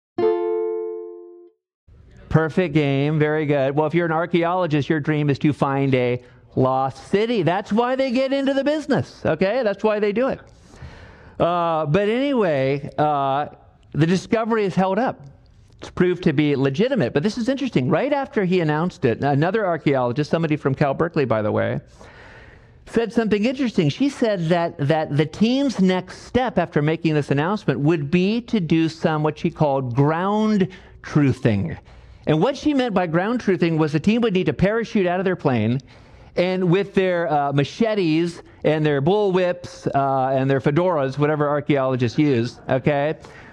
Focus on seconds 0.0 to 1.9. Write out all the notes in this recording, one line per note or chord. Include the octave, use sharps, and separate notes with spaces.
F4 A4